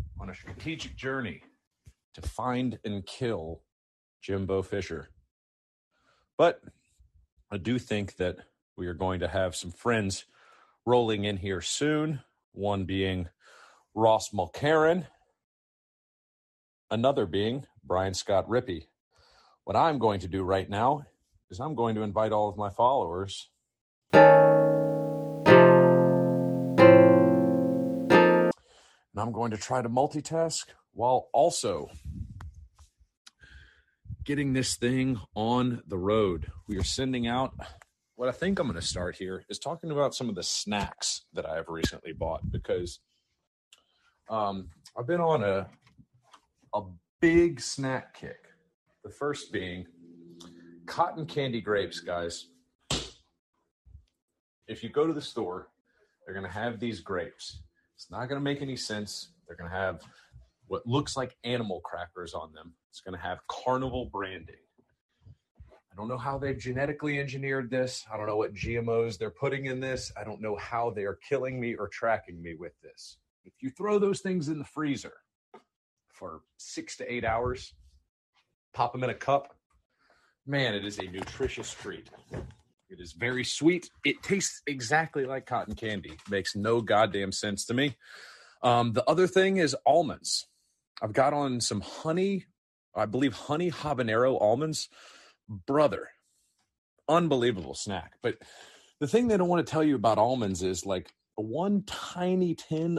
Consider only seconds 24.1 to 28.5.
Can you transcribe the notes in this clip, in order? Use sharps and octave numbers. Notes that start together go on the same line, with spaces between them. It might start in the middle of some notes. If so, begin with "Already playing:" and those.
D#3 A3 C#4 A4
C3 F3 A3 D#4
A2 F3 C4
F3 A#3 D#4 A4